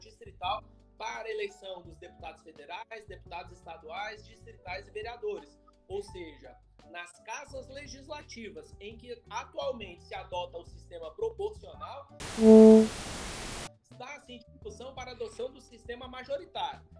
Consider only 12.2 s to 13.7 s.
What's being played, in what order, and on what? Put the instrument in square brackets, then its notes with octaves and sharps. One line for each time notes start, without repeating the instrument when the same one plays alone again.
[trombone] A3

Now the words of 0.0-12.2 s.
distrital, para a eleição dos deputados federais, deputados estaduais, distritais e vereadores. Ou seja, nas casas legislativas em que atualmente se adota o sistema proporcional,